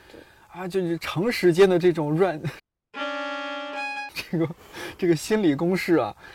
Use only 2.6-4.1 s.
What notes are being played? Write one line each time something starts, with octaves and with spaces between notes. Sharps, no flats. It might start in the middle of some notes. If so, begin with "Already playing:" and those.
C#4 D4
G#5